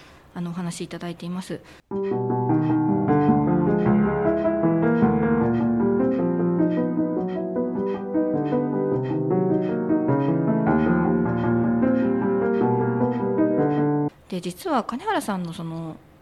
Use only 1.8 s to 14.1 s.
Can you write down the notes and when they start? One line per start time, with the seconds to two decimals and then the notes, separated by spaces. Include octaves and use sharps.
1.91 G3
2.11 B2
2.30 B2
2.49 D#3
2.70 D#3
2.88 G2
3.08 D3
3.28 D2
3.47 F3
3.66 G#3
3.86 C#2
4.05 G#3
4.25 E4
4.44 E4
4.63 E3
4.82 A#3
5.02 D2
5.23 A#3
5.41 A#2
5.60 A#2
5.80 G3
5.99 C4
6.19 F3
6.39 F3
6.59 D#4
6.77 B3
6.97 D#4
7.16 F#3
7.35 E4
7.56 B3
7.75 G3
7.94 G4
8.14 D#4
8.33 D3
8.52 B3
8.72 G3
8.91 C3
9.10 D#3
9.30 F#3
9.50 D#4
9.69 A#3
9.89 D#4
10.08 C#3
10.28 E3
10.47 A3
10.66 D#2
10.86 F3
11.05 D#2
11.25 A#2
11.43 A#2
11.64 A#2
11.82 C4
12.02 G3
12.21 G3
12.41 A#3
12.61 B2
12.80 A#3
13.00 B3
13.20 G3
13.38 D#4
13.58 D3
13.78 D3